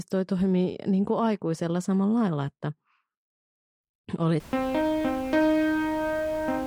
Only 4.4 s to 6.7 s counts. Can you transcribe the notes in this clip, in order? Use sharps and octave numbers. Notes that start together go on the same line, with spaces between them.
C4
D#4
C4
D#4
C4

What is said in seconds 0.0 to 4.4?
toi toimii niin kuin aikuisella samalla lailla, että oli